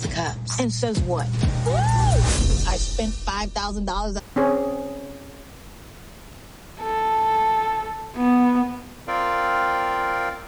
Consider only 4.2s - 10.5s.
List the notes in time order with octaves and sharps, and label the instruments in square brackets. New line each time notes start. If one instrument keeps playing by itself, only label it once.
[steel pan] C4 C#4 G#4
[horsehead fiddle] A4
B3
[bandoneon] C4 F4 A#4 D5 F5 G5